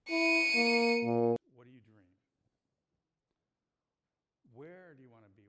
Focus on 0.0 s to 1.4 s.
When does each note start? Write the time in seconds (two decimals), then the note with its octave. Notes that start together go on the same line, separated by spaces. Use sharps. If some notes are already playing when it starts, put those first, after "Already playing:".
0.10 E4 C#7 D#7
0.55 A#3
1.04 A#2